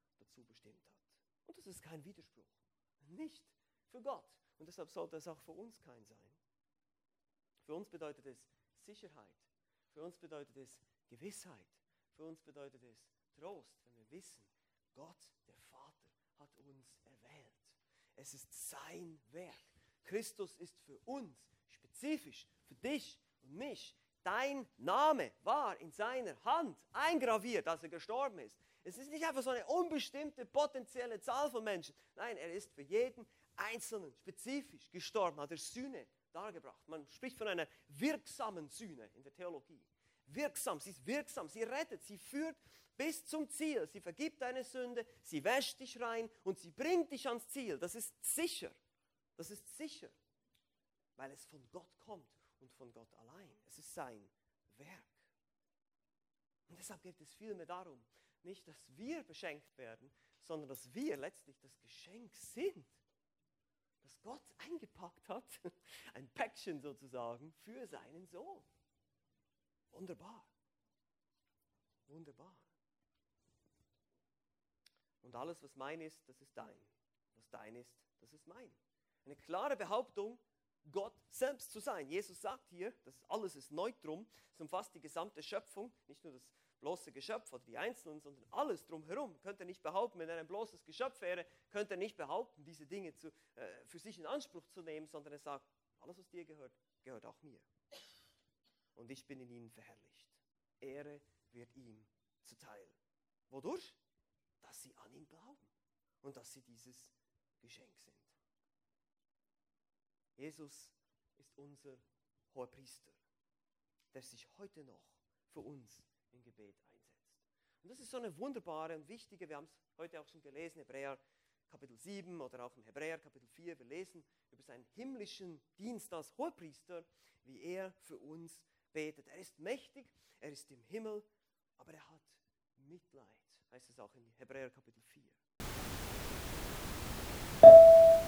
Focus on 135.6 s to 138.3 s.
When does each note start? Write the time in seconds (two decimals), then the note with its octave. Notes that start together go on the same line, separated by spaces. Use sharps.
137.63 E5